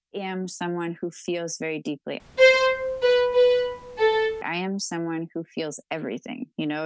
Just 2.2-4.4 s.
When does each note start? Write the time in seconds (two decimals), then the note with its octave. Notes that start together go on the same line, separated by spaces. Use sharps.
2.39 C5
3.02 B4
3.34 B4
3.98 A4